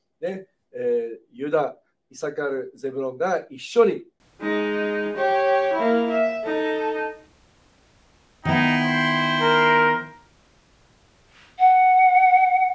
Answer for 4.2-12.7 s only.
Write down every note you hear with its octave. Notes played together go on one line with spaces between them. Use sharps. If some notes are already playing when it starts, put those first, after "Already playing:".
G#3 D#4
G4 C#5
A#3 E4
E5
D#4 A4
D#3 B3 D#4 E4 G5
C5
A#4
F#5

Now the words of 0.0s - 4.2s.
の、ねえー、ユダ、イサカル、ゼブロンが一緒に、